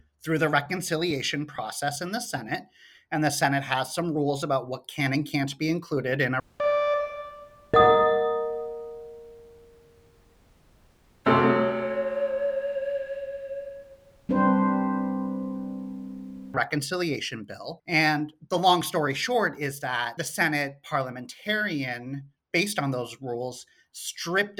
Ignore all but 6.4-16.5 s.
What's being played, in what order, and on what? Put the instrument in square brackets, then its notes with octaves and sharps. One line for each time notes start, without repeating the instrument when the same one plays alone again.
[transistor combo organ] D5
[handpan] A#4 [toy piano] D#5 F#5 D#6
[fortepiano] D2 C3 A4 [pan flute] C#5
[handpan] G3 C4 D4 B4 C5